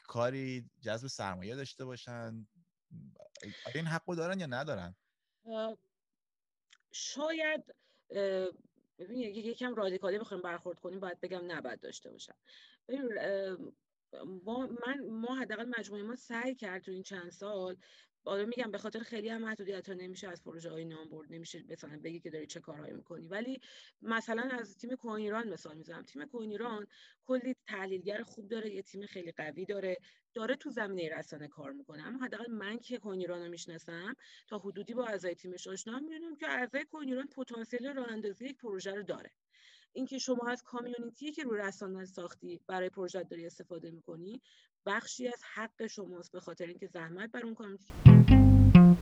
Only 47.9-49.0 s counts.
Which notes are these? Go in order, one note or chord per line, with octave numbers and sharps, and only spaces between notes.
B2 E3 F#3 G#3
G1 C4
F3